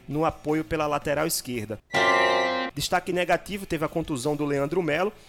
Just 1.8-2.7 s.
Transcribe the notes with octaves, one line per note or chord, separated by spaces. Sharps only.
F#2 C4 F4 D5 B6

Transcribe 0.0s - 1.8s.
no apoio pela lateral esquerda.